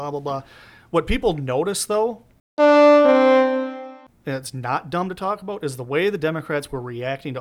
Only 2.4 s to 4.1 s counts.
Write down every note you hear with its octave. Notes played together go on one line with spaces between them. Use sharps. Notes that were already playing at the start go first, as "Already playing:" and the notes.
D4
C4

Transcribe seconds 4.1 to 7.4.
and it's not dumb to talk about, is the way the Democrats were reacting to